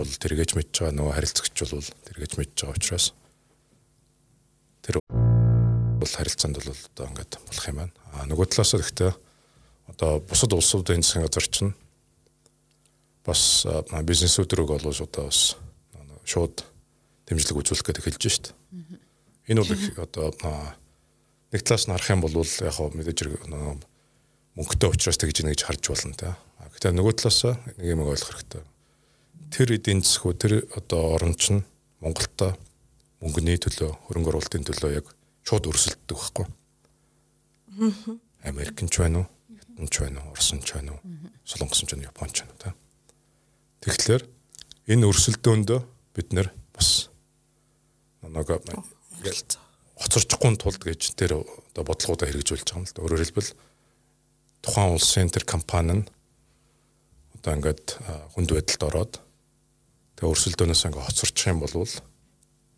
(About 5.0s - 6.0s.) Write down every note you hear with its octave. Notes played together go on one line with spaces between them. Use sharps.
A#1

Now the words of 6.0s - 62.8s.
бол харилцаанд бол одоо ингээд болох юм байна. А нөгөө талаас нь гэхдээ одоо бусад улсуудын засгийн газар чинь бас бизнесүүд рүү бол одоо бас шууд дэмжлэг үзүүлэх гэдэг хэлж шít. Энэ бол одоо нэг талаас нь харах юм бол яг хөө мэдээж мөнгөтэй учраас тэгж ийнэ гэж харж болно та. Гэхдээ нөгөө талаас нэг юм ойлгох хэрэгтэй. Тэр эдийн засгуу тэр одоо оронч нь Монголда мөнгөний төлөө хөрөнгө оруулалтын төлөө яг шууд өрсөлддөг байхгүй. Америкч байна уу? Хятадч байна уу? Оросч байна уу? Солонгосч байна уу? Японч байна уу та. Тэгэхээр энэ өрсөлдөөндөө бид нэр бас нэг хоцорчихгүй тулд гэж тэр одоо бодлогуудаа хэрэгжүүлж байгаа юм л да. Өөрөөр хэлбэл тухайн улсын тэр компани нь одоо ингээд хүнд байдалд ороод тэгээ өрсөлдөөнөөс ингээд хоцорчих юм бол